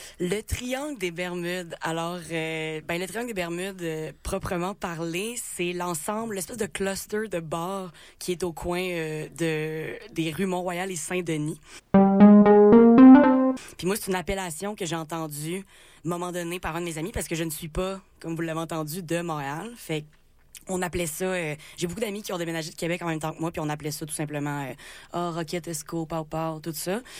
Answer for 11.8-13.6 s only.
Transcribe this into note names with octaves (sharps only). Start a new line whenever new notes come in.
G3
G#3
G#3
A#3
C4
D4
C4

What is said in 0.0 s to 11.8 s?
Le triangle des Bermudes. Alors, euh, ben, le triangle des Bermudes, euh, proprement parlé, c'est l'ensemble, l'espèce de cluster de bars qui est au coin euh, de des rues Mont-Royal et Saint-Denis.